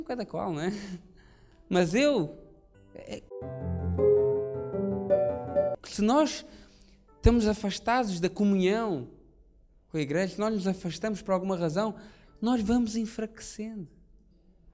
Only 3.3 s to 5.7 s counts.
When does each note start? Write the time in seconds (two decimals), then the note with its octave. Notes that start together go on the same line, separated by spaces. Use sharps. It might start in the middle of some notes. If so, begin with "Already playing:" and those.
Already playing: G4 B4
3.41 C3
3.60 F2
3.79 F2
3.97 C3 G#4 C5
4.16 C3
4.35 C3
4.54 B2
4.73 G3
4.91 B2
5.10 B2 B4 D5
5.29 B2
5.47 B2
5.56 D5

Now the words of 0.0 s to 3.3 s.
cada qual, não é? Mas eu, é,